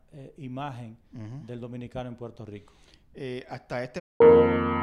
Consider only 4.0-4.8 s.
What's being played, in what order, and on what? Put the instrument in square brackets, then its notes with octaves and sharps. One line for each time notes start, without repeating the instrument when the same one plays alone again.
[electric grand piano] F2 D#3 A#3 [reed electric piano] A#4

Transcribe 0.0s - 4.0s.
eh, imagen del dominicano en Puerto Rico? Eh, hasta este